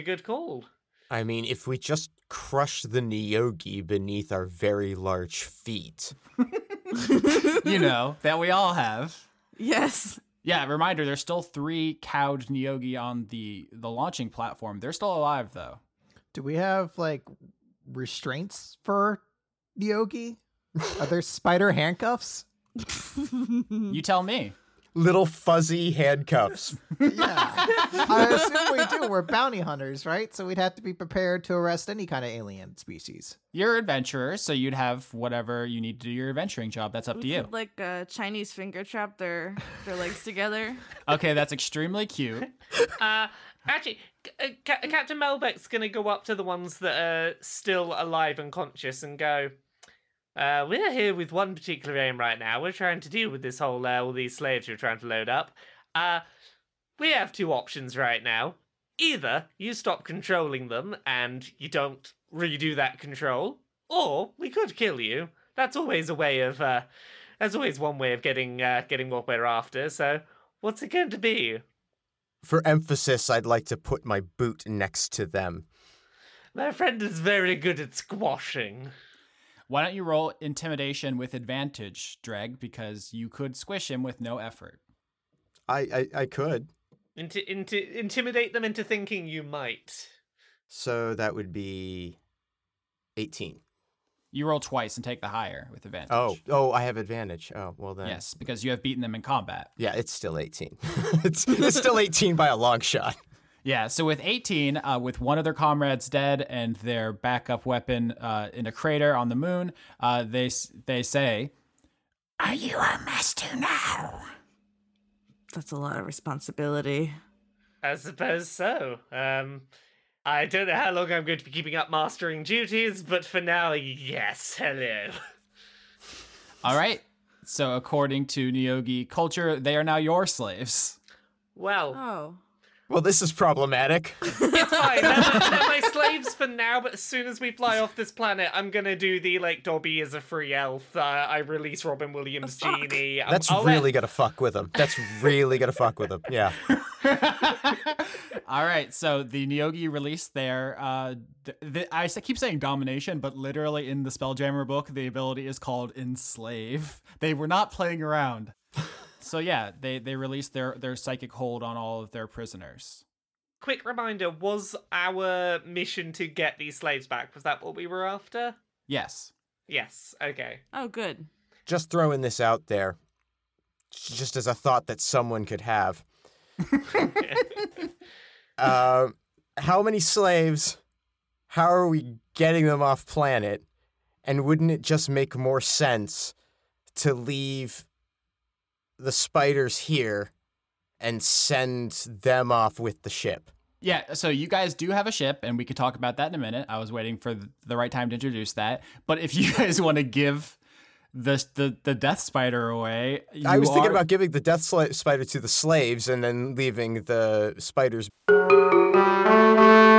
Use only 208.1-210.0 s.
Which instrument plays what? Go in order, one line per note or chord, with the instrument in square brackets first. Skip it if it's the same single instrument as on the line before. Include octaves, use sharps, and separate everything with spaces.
[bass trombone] F#3 [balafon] G#4
[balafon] G4
F4
[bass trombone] G3 [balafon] F#4
[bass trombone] A3
[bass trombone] A3 [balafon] G4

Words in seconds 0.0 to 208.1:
good call. I mean, if we just crush the Neogi beneath our very large feet, you know, that we all have. Yes. Yeah, reminder, there's still three cowed Neogi on the the launching platform. They're still alive though. Do we have like restraints for Yogi? Are there spider handcuffs? You tell me. Little fuzzy handcuffs. Yeah. I assume we do. We're bounty hunters, right? So we'd have to be prepared to arrest any kind of alien species. You're adventurers, so you'd have whatever you need to do your adventuring job. That's up to you. Like a Chinese finger trap their their legs together. Okay, that's extremely cute. Uh, actually, C- uh, Captain Melbeck's gonna go up to the ones that are still alive and conscious and go. Uh, we're here with one particular aim right now. We're trying to deal with this whole uh, all these slaves you're trying to load up. Uh, we have two options right now. Either you stop controlling them and you don't redo that control, or we could kill you. That's always a way of. Uh, that's always one way of getting uh, getting what we're after. So, what's it going to be? For emphasis, I'd like to put my boot next to them. My friend is very good at squashing. Why don't you roll intimidation with advantage, Dregg, because you could squish him with no effort. I, I, I could. Inti- inti- intimidate them into thinking you might. So that would be 18. You roll twice and take the higher with advantage. Oh, oh, I have advantage. Oh, well then. Yes, because you have beaten them in combat. Yeah, it's still 18. it's, it's still 18 by a long shot. Yeah, so with 18, uh, with one of their comrades dead and their backup weapon uh, in a crater on the moon, uh, they they say, "Are you our master now?" That's a lot of responsibility. I suppose so. Um, I don't know how long I'm going to be keeping up mastering duties, but for now, yes. Hello. All right. So according to Neogi culture, they are now your slaves. Well, Oh. Well, this is problematic. it's fine. They're, they're my slaves for now, but as soon as we fly off this planet, I'm gonna do the like Dobby is a free elf. Uh, I release Robin Williams fuck? genie. I'll- That's I'll let- really gonna fuck with him. That's really gonna fuck with him. Yeah. All right. So the Neogi released their. Uh, th- th- I s- keep saying domination, but literally in the Spelljammer book, the ability is called enslave. They were not playing around. So yeah, they they released their their psychic hold on all of their prisoners. Quick reminder: Was our mission to get these slaves back? Was that what we were after? Yes. Yes. Okay. Oh, good. Just throwing this out there, just as a thought that someone could have. Um, how many slaves? How are we getting them off planet? And wouldn't it just make more sense to leave the spiders here and send them off with the ship? Yeah, so you guys do have a ship, and we could talk about that in a minute. I was waiting for the right time to introduce that. But if you guys want to give the the, the Death Spider away, I you was thinking are- about giving the death sli- spider to the slaves and then leaving the spiders